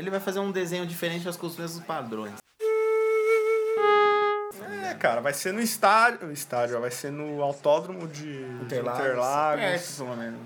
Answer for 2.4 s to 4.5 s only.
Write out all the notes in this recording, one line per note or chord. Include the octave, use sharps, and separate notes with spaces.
A4
G#4